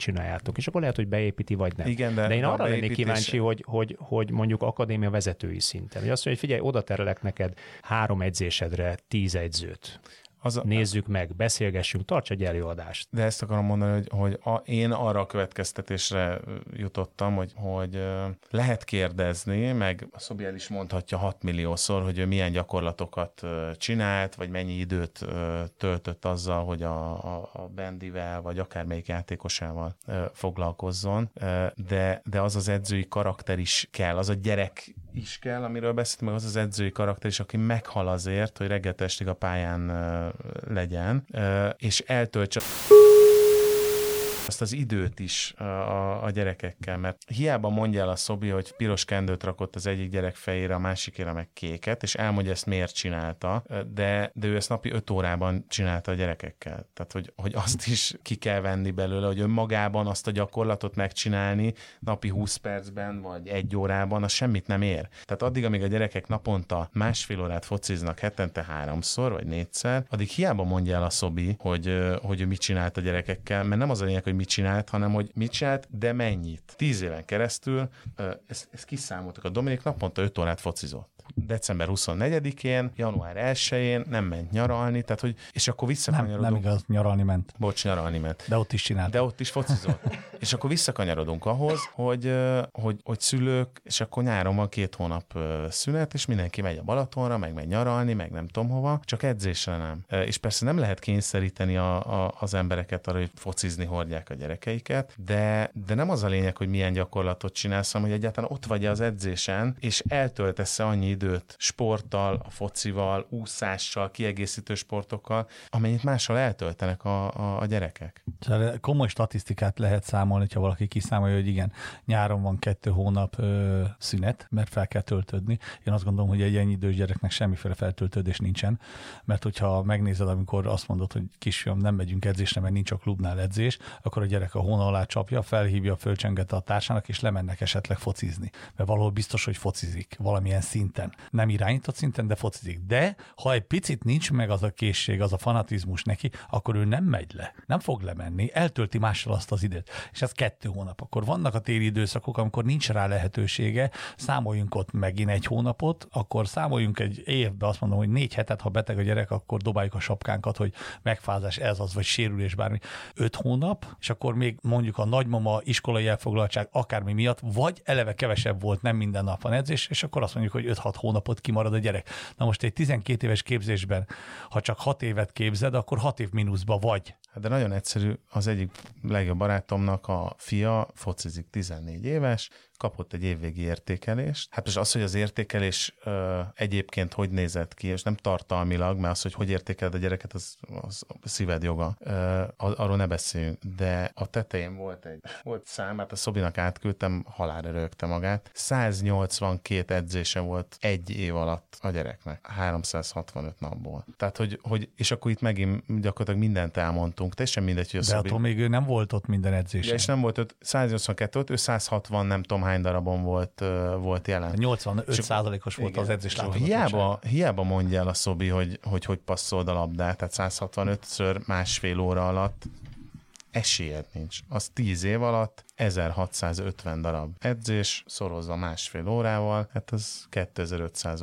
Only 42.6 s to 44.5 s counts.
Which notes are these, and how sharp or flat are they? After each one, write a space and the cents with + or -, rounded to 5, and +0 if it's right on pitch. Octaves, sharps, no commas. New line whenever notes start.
G#4 +15